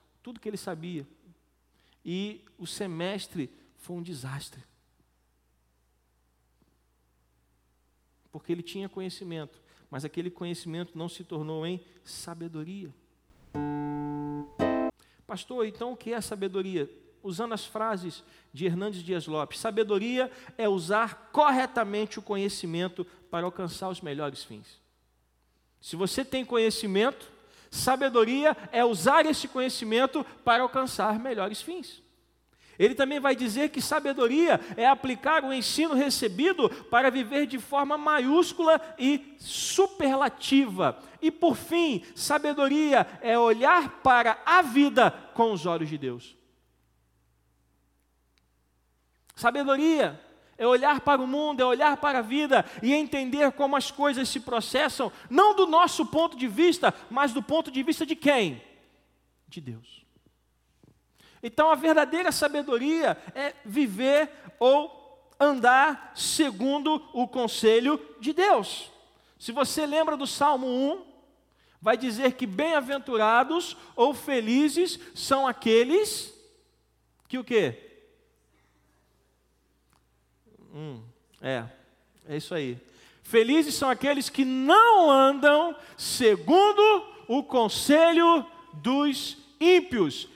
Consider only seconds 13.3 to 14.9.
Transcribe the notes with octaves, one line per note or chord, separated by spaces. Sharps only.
D3
C4 E4 A4 D#5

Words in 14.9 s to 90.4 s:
Pastor, então o que é sabedoria? Usando as frases de Hernandes Dias Lopes, sabedoria é usar corretamente o conhecimento para alcançar os melhores fins. Se você tem conhecimento, sabedoria é usar esse conhecimento para alcançar melhores fins. Ele também vai dizer que sabedoria é aplicar o ensino recebido para viver de forma maiúscula e superlativa. E por fim, sabedoria é olhar para a vida com os olhos de Deus. Sabedoria é olhar para o mundo, é olhar para a vida e entender como as coisas se processam, não do nosso ponto de vista, mas do ponto de vista de quem? De Deus. Então a verdadeira sabedoria é viver ou andar segundo o conselho de Deus. Se você lembra do Salmo 1, vai dizer que bem-aventurados ou felizes são aqueles que o quê? Hum, é, é isso aí. Felizes são aqueles que não andam segundo o conselho dos ímpios.